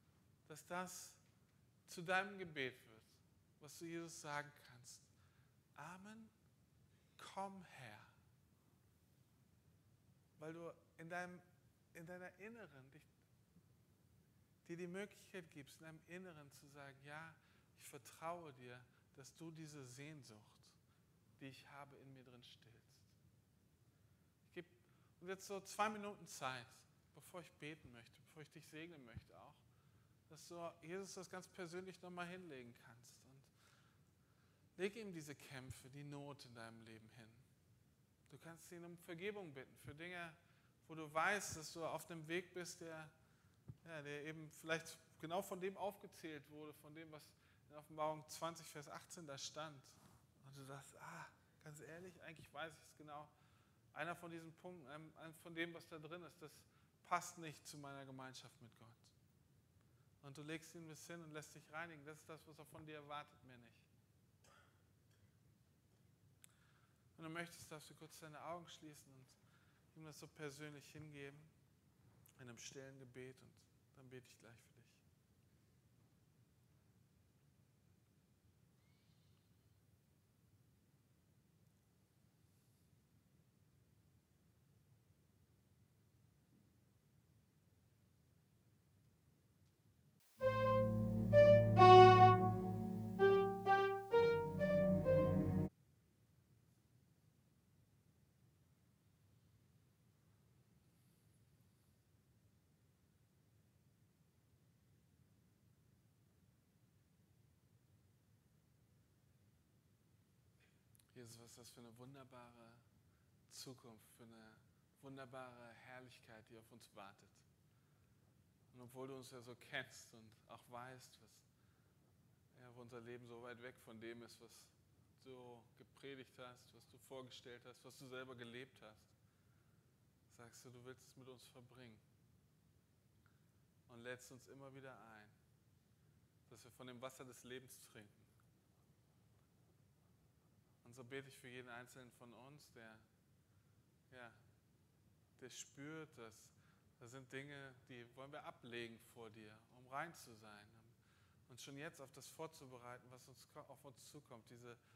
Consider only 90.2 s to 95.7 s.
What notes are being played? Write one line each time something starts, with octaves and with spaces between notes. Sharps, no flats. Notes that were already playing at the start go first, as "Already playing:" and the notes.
A1 A2 F#3 C5
D5
F#4
G4
G4
G1 F#2 D#3 F#3 A#4
D5
C5